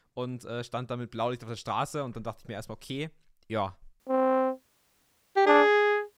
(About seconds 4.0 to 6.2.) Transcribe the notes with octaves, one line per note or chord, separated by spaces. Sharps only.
C4
G4
D4 G#4